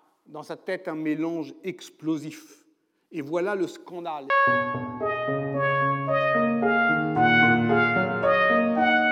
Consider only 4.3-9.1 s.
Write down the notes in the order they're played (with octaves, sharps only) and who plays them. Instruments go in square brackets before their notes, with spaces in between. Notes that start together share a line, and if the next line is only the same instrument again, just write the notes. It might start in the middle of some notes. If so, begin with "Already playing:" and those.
Already playing: [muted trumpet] C#5
[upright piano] B2
B2
[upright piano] G#4 [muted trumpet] D#5
[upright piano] C#3
[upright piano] C#3 [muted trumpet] C#5
[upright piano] C#3
[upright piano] C#5 [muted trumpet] D#5
[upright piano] A#3
[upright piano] G#4 [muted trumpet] F5
[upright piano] D#3
[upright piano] A#2 [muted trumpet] F#5
[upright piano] A#2
[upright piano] G#4 [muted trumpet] F5
[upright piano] F#3
[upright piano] C#5 [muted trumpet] D#5
[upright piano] A#3
[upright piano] D#4 [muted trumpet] F#5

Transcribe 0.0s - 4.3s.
dans sa tête un mélange explosif. Et voilà le scandale.